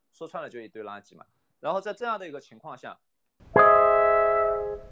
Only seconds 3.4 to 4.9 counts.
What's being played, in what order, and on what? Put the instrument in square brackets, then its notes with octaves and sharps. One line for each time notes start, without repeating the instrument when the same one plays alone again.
[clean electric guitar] G#4 C5 D#5 [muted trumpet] E5